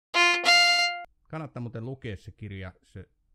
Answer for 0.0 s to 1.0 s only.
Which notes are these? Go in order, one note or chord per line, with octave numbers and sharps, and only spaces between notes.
F4
F5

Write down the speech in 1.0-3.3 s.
Kannattaa muuten lukea se kirja, se